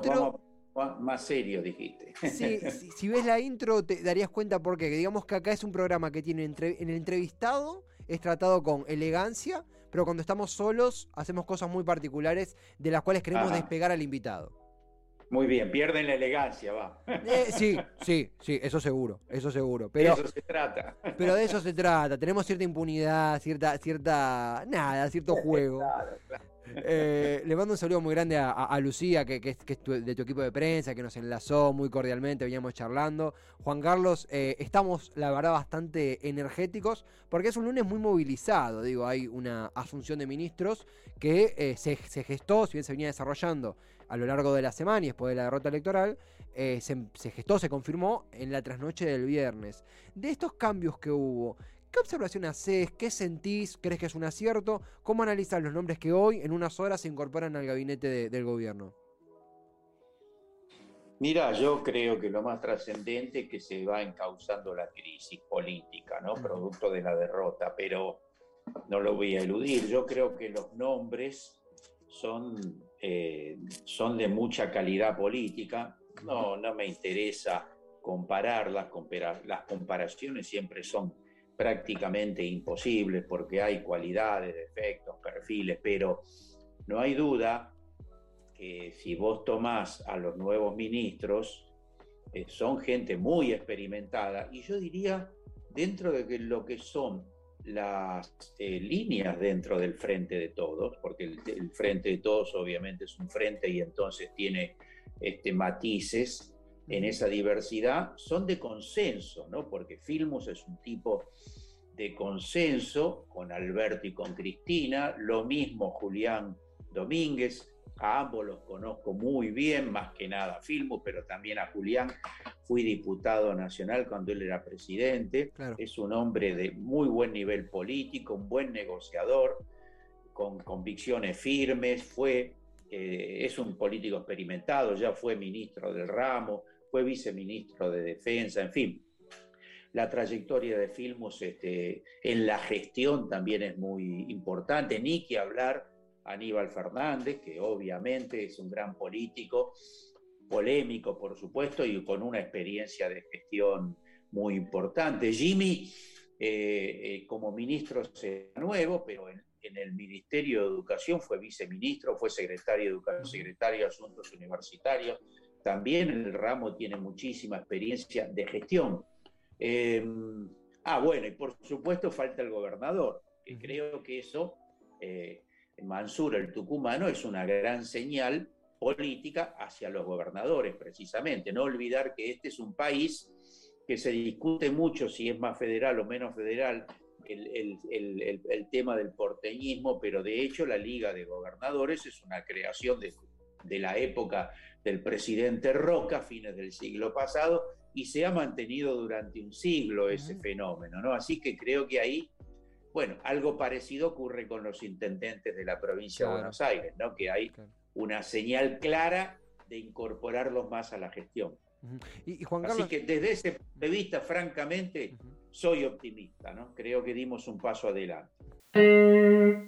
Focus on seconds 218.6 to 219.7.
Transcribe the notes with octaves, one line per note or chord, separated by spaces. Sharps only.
G#3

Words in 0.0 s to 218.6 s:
Nos vamos más serio, dijiste. Sí, si, si, ves la intro te darías cuenta porque digamos que acá es un programa que tiene entre, en el entrevistado es tratado con elegancia, pero cuando estamos solos hacemos cosas muy particulares de las cuales queremos Ajá. despegar al invitado. Muy bien, pierden la elegancia, va. Eh, sí, sí, sí, eso seguro, eso seguro. Pero, de eso se trata. Pero de eso se trata. Tenemos cierta impunidad, cierta, cierta, nada, cierto juego. Claro, claro. Eh, le mando un saludo muy grande a, a Lucía, que, que, que, es tu, de tu equipo de prensa, que nos enlazó muy cordialmente, veníamos charlando. Juan Carlos, eh, estamos, la verdad, bastante energéticos, porque es un lunes muy movilizado. Digo, hay una asunción de ministros que eh, se, se, gestó, si bien se venía desarrollando a lo largo de la semana y después de la derrota electoral, eh, se, se gestó, se confirmó en la trasnoche del viernes. De estos cambios que hubo, ¿Qué observación haces? ¿Qué sentís? ¿Crees que es un acierto? ¿Cómo analizas los nombres que hoy, en unas horas, se incorporan al gabinete de, del gobierno? Mira, yo creo que lo más trascendente es que se va encauzando la crisis política, ¿no? Producto de la derrota, pero no lo voy a eludir. Yo creo que los nombres son, eh, son de mucha calidad política. No, no me interesa compararlas, comparar, las comparaciones siempre son prácticamente imposibles porque hay cualidades, defectos, perfiles, pero no hay duda que si vos tomás a los nuevos ministros, eh, son gente muy experimentada y yo diría dentro de que lo que son las eh, líneas dentro del frente de todos, porque el, el, frente de todos obviamente es un frente y entonces tiene este, matices, en esa diversidad son de consenso, ¿no? porque Filmus es un tipo de consenso con Alberto y con Cristina, lo mismo Julián Domínguez, a ambos los conozco muy bien, más que nada a Filmus, pero también a Julián, fui diputado nacional cuando él era presidente, claro. es un hombre de muy buen nivel político, un buen negociador, con convicciones firmes, fue, eh, es un político experimentado, ya fue ministro del ramo, fue viceministro de Defensa, en fin. La trayectoria de Filmus este, en la gestión también es muy importante, ni que hablar Aníbal Fernández, que obviamente es un gran político, polémico por supuesto, y con una experiencia de gestión muy importante. Jimmy, eh, eh, como ministro nuevo, pero en, en, el Ministerio de Educación fue viceministro, fue secretario de Educación, secretario de Asuntos Universitarios, también el ramo tiene muchísima experiencia de gestión. Eh, ah, bueno, y por supuesto falta el gobernador, que creo que eso, Mansur, el tucumano, es una gran señal política hacia los gobernadores, precisamente. No olvidar que este es un país que se discute mucho si es más federal o menos federal el, el, el, el tema del porteñismo, pero de hecho la Liga de Gobernadores es una creación de, de la época del presidente Roca, fines del siglo pasado, y se ha mantenido durante un siglo ese uh -huh. fenómeno, ¿no? Así que creo que ahí, bueno, algo parecido ocurre con los intendentes de la provincia claro. de Buenos Aires, ¿no? Que hay claro. Una señal clara de incorporarlos más a la gestión. Uh -huh. y, y, Juan Carlos... Así que desde ese punto de vista, francamente, uh -huh. soy optimista, ¿no? Creo que dimos un paso adelante.